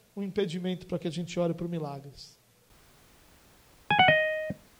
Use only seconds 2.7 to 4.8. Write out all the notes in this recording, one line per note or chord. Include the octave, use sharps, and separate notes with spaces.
G#5
F#5
D#5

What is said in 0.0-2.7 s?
um impedimento para que a gente ore por milagres,